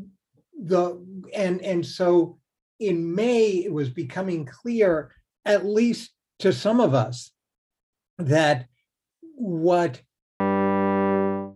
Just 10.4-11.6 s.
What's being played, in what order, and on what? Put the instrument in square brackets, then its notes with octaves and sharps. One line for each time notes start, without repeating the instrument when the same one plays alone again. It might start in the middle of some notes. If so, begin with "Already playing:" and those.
Already playing: [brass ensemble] G2 G3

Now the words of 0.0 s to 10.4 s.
the and and so in may it was becoming clear at least to some of us that what